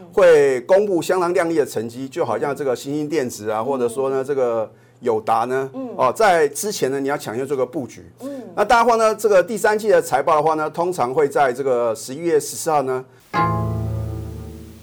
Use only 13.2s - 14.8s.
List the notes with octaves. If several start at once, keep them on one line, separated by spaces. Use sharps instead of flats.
D#2 A2 E3 F4 G#4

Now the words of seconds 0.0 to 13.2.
会公布相当亮丽的成绩，就好像这个新兴电子啊，或者说呢这个友达呢，哦，在之前呢你要抢先做个布局。嗯，那大家话呢，这个第三季的财报的话呢，通常会在这个十一月十四号呢。